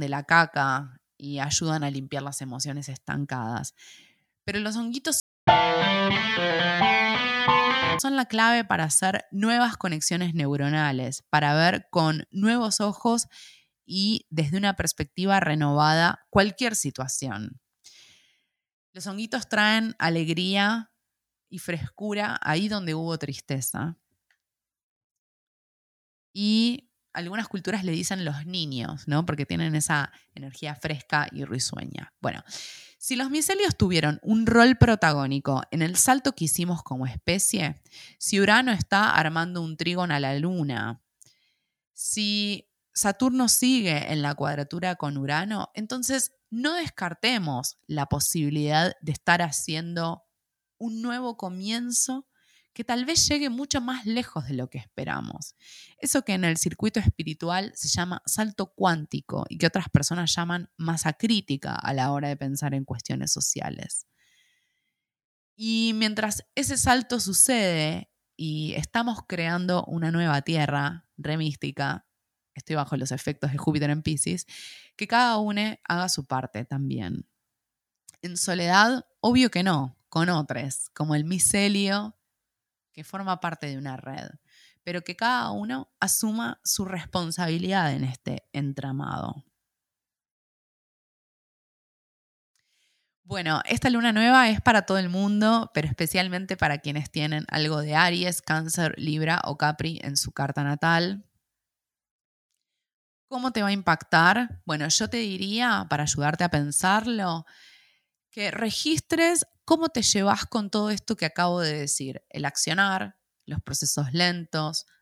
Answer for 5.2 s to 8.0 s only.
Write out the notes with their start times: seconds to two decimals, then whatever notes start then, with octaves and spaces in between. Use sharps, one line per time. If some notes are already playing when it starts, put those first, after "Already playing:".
5.48 E3 F5 A5
5.81 G3
6.10 G3
6.15 A3
6.37 F3
6.50 E3
6.59 F3
6.81 A3 G5 B5
7.15 B3
7.48 B3 A5 C6
7.70 C4
7.82 E3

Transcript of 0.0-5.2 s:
de la caca y ayudan a limpiar las emociones estancadas. Pero los honguitos